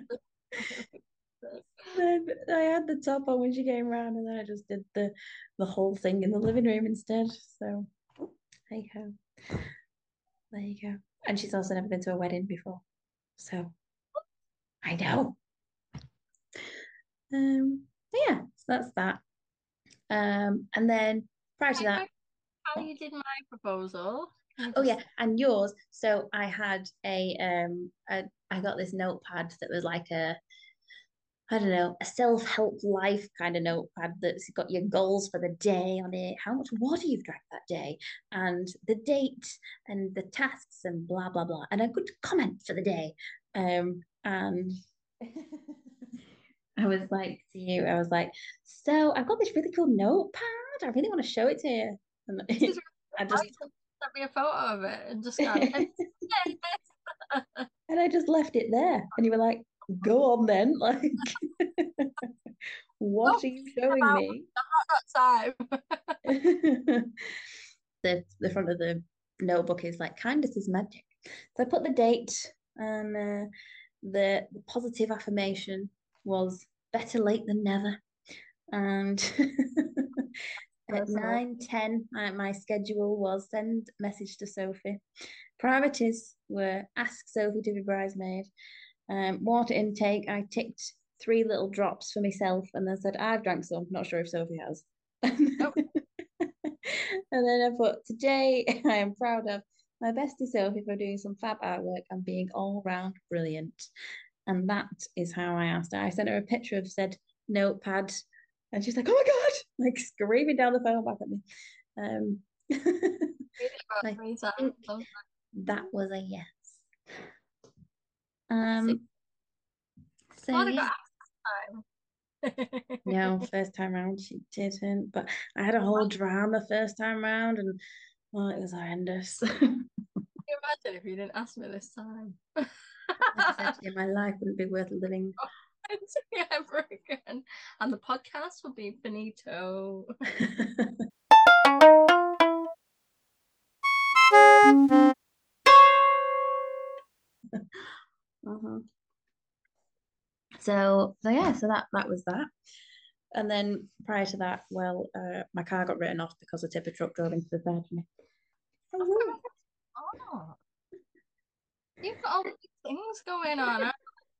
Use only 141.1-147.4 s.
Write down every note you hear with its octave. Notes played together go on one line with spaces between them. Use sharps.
A5
F5
C#4
D#4
F4
E4
C#6
C6 E6
G#4 C#5
C#4
C4 D4
C5 C#5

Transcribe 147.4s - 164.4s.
uh-huh. So, so yeah, so that that was that. And then prior to that, well, uh, my car got written off because a tipper truck drove into the bed. Oh, oh. You've got all these things going on.